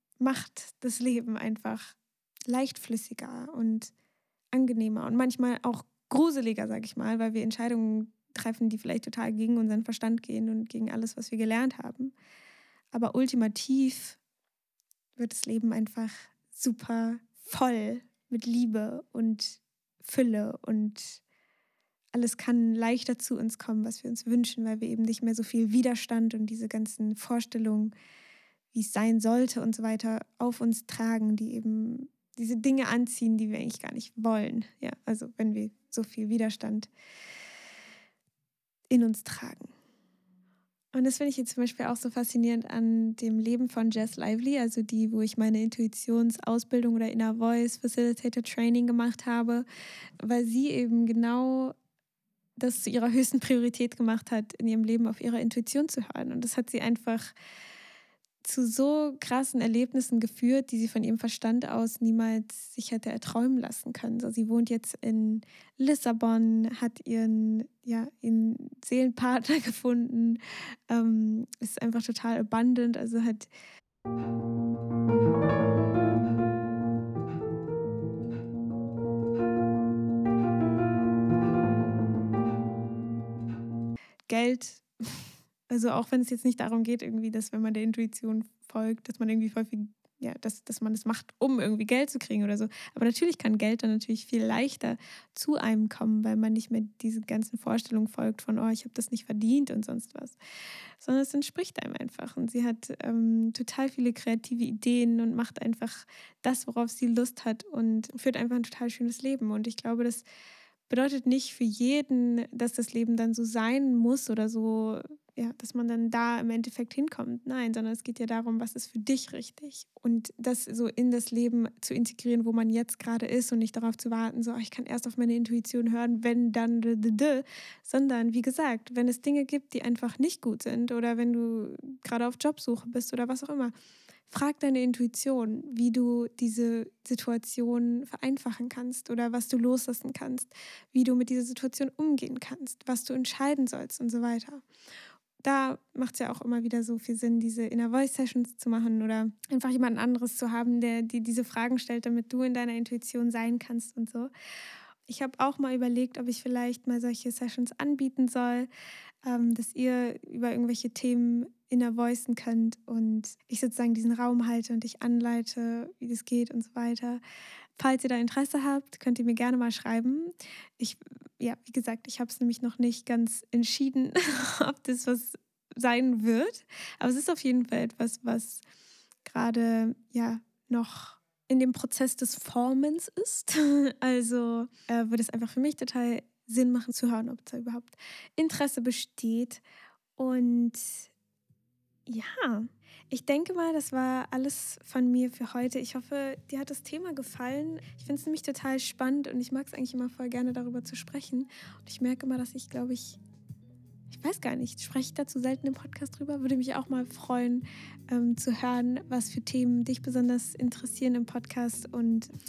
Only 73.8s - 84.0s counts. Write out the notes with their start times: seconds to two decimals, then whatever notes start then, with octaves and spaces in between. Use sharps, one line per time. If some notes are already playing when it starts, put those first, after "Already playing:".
74.05 A#2 G4
74.23 A#2
74.40 A#2
74.57 A#2
74.74 A#2
74.90 A#2
75.08 A2 A#4
75.25 E3
75.34 C#5
75.42 E3 D5
75.49 C#5
75.60 A2 A#4
75.77 A2 E4
75.94 A2 F4
76.03 E4
76.12 A#2 F4
76.30 A#2
76.38 F4
76.46 A#2
76.63 A#2
76.81 A#2
76.97 A#2
77.15 E3 G4
77.33 E3
77.41 A4
77.50 E3
77.67 E3 A#4
77.84 A2
78.02 E3
78.19 A#2
78.36 A#2
78.53 A#2
78.70 A#2 C#5
78.87 A#2
78.97 A#4
79.04 A#2
79.22 A#2 A#4
79.39 A#2 F4
79.56 A#2 F4
79.74 A#2
79.91 A#2
80.08 A#2
80.25 A#2 G4
80.43 A#2 F4
80.60 A#2 E4
80.77 A#2 F4
80.94 A#2
81.03 F4
81.13 A#2
81.29 E3 F4
81.41 G4
81.47 E3
81.54 F4
81.63 A2
81.80 A2
81.99 A2
82.15 A2
82.33 A#2 G4
82.50 A#2
82.67 A#2
82.85 A#2
83.02 A#2
83.19 A#2
83.37 A#2
83.53 A#2
83.71 A#2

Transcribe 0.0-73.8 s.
macht das Leben einfach leichtflüssiger und angenehmer und manchmal auch gruseliger, sag ich mal, weil wir Entscheidungen treffen, die vielleicht total gegen unseren Verstand gehen und gegen alles, was wir gelernt haben. Aber ultimativ wird das Leben einfach super voll mit Liebe und Fülle und alles kann leichter zu uns kommen, was wir uns wünschen, weil wir eben nicht mehr so viel Widerstand und diese ganzen Vorstellungen, wie es sein sollte und so weiter, auf uns tragen, die eben diese Dinge anziehen, die wir eigentlich gar nicht wollen. Ja, also wenn wir so viel Widerstand in uns tragen. Und das finde ich jetzt zum Beispiel auch so faszinierend an dem Leben von Jess Lively, also die, wo ich meine Intuitionsausbildung oder Inner Voice Facilitator Training gemacht habe, weil sie eben genau das zu ihrer höchsten Priorität gemacht hat, in ihrem Leben auf ihre Intuition zu hören. Und das hat sie einfach zu so krassen Erlebnissen geführt, die sie von ihrem Verstand aus niemals sich hätte erträumen lassen können. So, sie wohnt jetzt in Lissabon, hat ihren, ja, ihren Seelenpartner gefunden, ähm, ist einfach total abundant, also hat